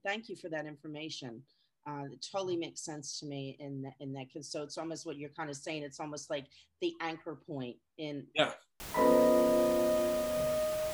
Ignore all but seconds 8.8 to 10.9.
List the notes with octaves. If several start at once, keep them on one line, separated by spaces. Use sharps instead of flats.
F3 B3 C#4 A4 C5 D#5 A#5 B5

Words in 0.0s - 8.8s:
Thank you for that information. Uh, it totally makes sense to me in that, in that because so it's almost what you're kind of saying it's almost like the anchor point in yeah.